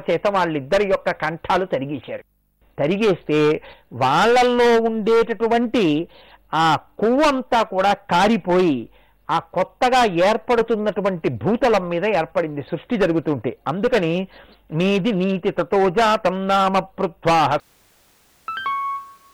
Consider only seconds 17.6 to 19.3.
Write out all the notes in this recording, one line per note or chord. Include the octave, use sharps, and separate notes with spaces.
E6
G6
C#6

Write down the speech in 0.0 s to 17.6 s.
చేత వాళ్ళిద్దరి యొక్క కంఠాలు తరిగేశారు. తరిగేస్తే వాళ్ళల్లో ఉండేటటువంటి ఆ కొవ్వంతా కూడా కారిపోయి ఆ కొత్తగా ఏర్పడుతున్నటువంటి భూతలం మీద ఏర్పడింది సృష్టి జరుగుతుంటే. అందుకని నీది నీతి తతో జాతం నామ పృథ్వాహ